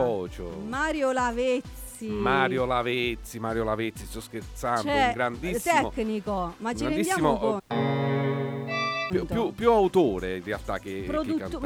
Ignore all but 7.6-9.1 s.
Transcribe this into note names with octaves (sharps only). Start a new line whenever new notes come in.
A#2 C#3
E5 D6